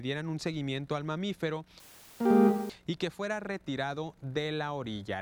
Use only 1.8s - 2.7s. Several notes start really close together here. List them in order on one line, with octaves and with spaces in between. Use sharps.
A#3 G4 G#3